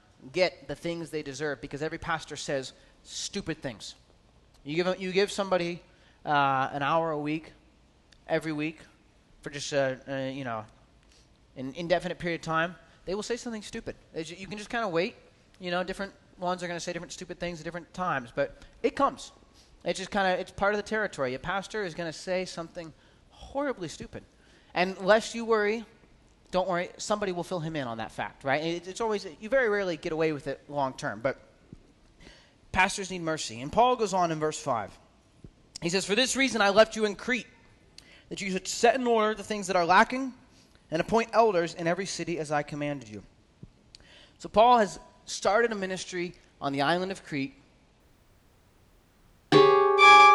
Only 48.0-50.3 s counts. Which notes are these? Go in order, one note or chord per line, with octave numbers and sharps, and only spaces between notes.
G4 G#4 C#5
G#5 D6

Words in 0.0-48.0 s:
get the things they deserve because every pastor says stupid things. You give, you give somebody uh, an hour a week, every week, for just a, a, you know an indefinite period of time, they will say something stupid. You can just kind of wait. You know, different ones are going to say different stupid things at different times, but it comes. It's just kind of it's part of the territory. A pastor is going to say something horribly stupid, and lest you worry, don't worry. Somebody will fill him in on that fact, right? It, it's always you very rarely get away with it long term, but pastors need mercy. And Paul goes on in verse five. He says, "For this reason I left you in Crete, that you should set in order the things that are lacking, and appoint elders in every city as I commanded you." So Paul has started a ministry on the island of Crete.